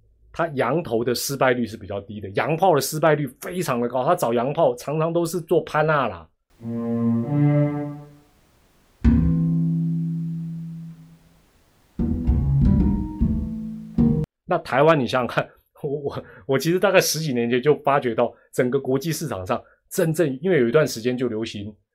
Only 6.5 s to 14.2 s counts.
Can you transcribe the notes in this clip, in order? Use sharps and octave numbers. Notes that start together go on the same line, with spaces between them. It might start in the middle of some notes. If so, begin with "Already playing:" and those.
A#2
D3
E3 C4
E2
C#3 E3
D2 G3
D#4
E3 A3
D#3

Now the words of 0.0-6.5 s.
它洋头的失败率是比较低的，洋炮的失败率非常的高。他找洋炮常常都是做潘纳啦。